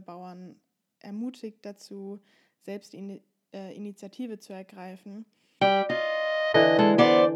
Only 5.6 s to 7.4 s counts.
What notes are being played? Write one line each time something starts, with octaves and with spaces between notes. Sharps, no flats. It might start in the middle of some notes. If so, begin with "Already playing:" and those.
G3 G5
F4 D#5
D3 E3 D#5
G#3 A4
B3 C5 D5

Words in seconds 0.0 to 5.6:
Bauern ermutigt dazu, selbst die äh, Initiative zu ergreifen.